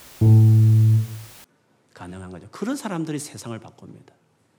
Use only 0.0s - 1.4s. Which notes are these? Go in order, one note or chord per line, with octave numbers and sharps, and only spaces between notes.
A2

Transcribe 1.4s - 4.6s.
가능한 거죠. 그런 사람들이 세상을 바꿉니다.